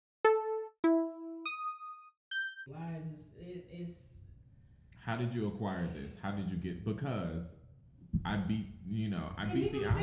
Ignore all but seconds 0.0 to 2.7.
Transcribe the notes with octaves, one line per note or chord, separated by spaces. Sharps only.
A4
E4
D#6
G6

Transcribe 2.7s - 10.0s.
Why is this? It, it's How did you acquire this? How did you get? Because I beat, you know, I and he beat was the a odds.